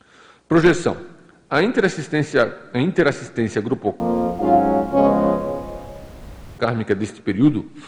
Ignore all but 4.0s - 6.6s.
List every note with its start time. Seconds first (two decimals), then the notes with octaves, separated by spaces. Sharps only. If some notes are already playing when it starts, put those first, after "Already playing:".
Already playing: F2 F3 A#3
4.39 G#2 F#3 C#4 F4 F5
4.92 C#2 C#3 F3 G#3 B3 C#4 C#5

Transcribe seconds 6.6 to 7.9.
deste período